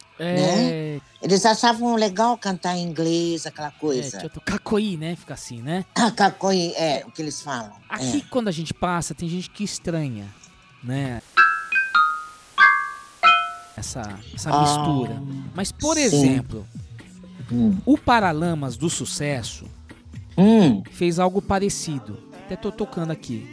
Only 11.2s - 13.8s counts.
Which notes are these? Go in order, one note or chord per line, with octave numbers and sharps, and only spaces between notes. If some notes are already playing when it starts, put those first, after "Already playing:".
E6 F6 G6 G#6 E7
G6 D#7
D#6 F6
C#6 D6 G6 G#6 C7
F5 E6 F#6 D#7 G7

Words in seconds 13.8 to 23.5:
Essa, essa Ah, mistura. Mas, por sim. exemplo, É. Hum. o Paralamas do Sucesso Hum, fez algo parecido. Até tô tocando aqui.